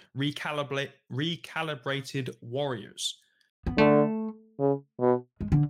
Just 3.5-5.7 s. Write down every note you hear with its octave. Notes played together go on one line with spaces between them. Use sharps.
B3
D3 A3
C#3
B2
G#3
D3